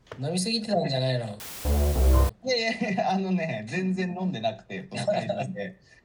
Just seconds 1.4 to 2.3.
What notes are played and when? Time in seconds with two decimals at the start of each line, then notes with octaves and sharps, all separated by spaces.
1.65 D2
1.95 C2
2.13 G2 C6